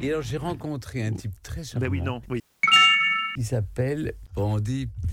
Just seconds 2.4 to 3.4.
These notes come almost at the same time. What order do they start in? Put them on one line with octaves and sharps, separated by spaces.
C#7 E6 F7 A6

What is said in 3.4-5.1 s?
qui s'appelle Pandy